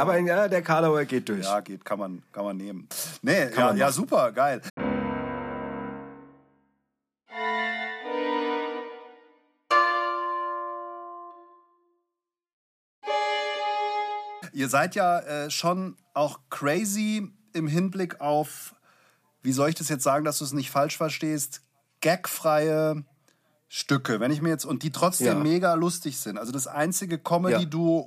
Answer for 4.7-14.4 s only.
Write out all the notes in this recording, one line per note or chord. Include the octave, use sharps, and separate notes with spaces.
F#1 C#2 B3
A3 F5 F#5 B5 A6 A#6
B3 D4 D#4 A#4 B4
F4 D5
G#4 D5
G#4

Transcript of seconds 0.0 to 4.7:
aber ja, der Karlauer geht durch. Ja, geht, kann man, kann man nehmen. Nee, ja, ja, super, geil.